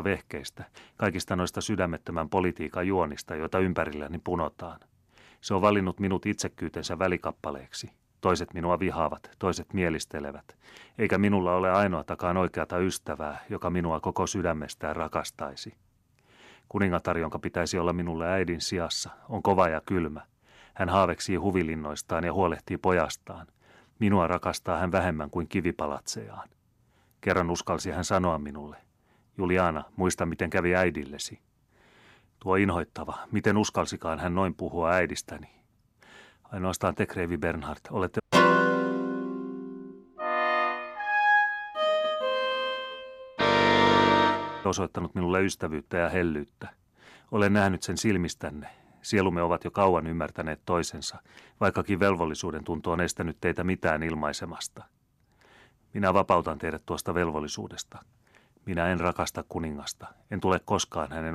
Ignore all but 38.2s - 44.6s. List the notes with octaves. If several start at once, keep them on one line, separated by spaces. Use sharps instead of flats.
F3 G3 C4 F4 F#4 B4
B3 D4 F4 D#5
G#5
D#5
C5
G1 D4 D#4 F4 A#4 D5 E5 A#5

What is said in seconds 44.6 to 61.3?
osoittanut minulle ystävyyttä ja hellyyttä. Olen nähnyt sen silmistänne. Sielumme ovat jo kauan ymmärtäneet toisensa, vaikkakin velvollisuuden tunto on estänyt teitä mitään ilmaisemasta. Minä vapautan teidät tuosta velvollisuudesta. Minä en rakasta kuningasta, en tule koskaan hänen